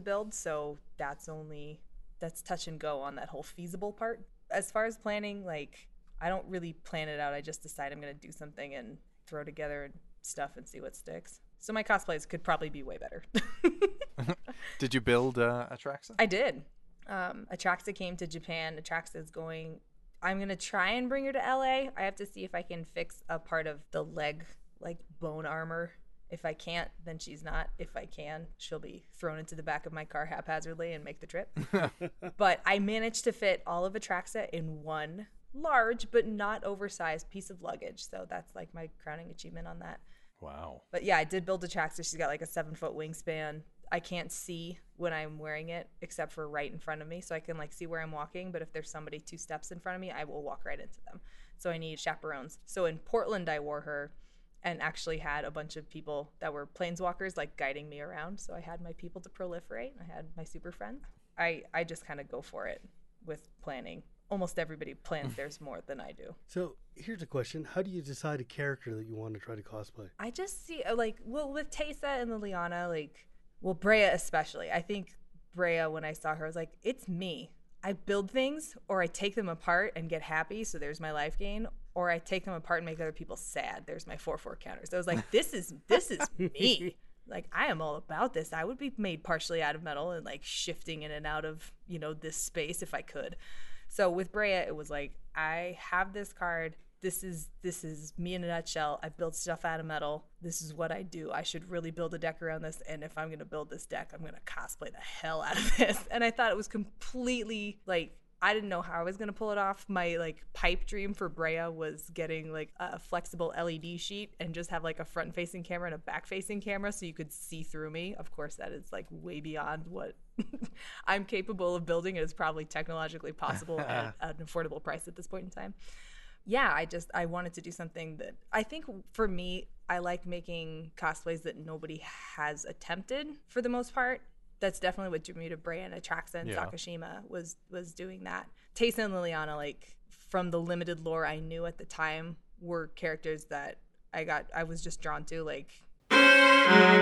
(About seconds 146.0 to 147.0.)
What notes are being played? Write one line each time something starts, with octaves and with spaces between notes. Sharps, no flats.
C#4 C5
F#3 G#3